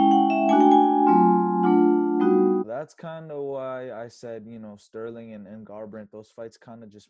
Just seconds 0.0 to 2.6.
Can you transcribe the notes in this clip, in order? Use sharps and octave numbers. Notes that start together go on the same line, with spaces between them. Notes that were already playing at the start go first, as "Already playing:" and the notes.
Already playing: G#3 C#4 E4 G5
F#5
E5
A3 D4 F#4 G#5
G5
G#5
F#3 A3 C4 F4
A3 D4 F4 F#5
G3 B3 D#4 F#4